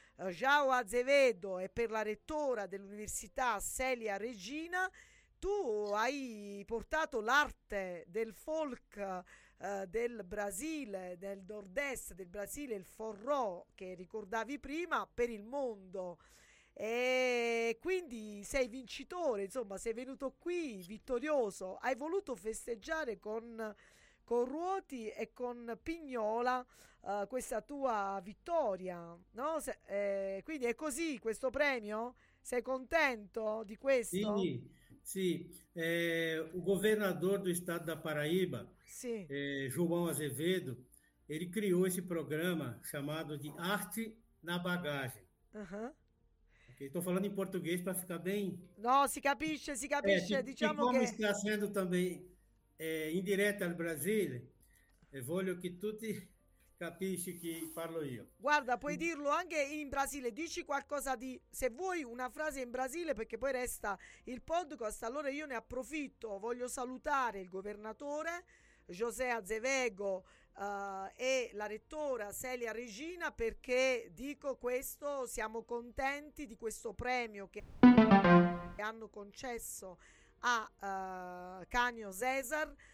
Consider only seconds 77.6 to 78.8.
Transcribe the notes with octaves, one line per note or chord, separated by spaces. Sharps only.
B3
A3
G3
F3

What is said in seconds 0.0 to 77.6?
João Azevedo e per la rettora dell'università Celia Regina tu hai portato l'arte del folk eh, del Brasile, del nord-est del Brasile, il forró che ricordavi prima, per il mondo. E quindi sei vincitore, insomma, sei venuto qui vittorioso. Hai voluto festeggiare con, con Ruoti e con Pignola eh, questa tua vittoria, no? Se- eh, quindi è così questo premio? Sei contento di questo? Sim, sim. É, o governador do estado da Paraíba, é, João Azevedo, ele criou esse programa chamado de Arte na Bagagem. Ah. Estou falando em português para ficar bem No, si capisce, si É, capisce, que, diciamo que como está sendo também é, indireta ao Brasil, eu voglio che tutti capisci che parlo io. Guarda, puoi dirlo anche in Brasile, dici qualcosa di... Se vuoi una frase in Brasile perché poi resta il podcast, allora io ne approfitto, voglio salutare il governatore José Azevedo eh, e la rettora Celia Regina perché dico questo, siamo contenti di questo premio che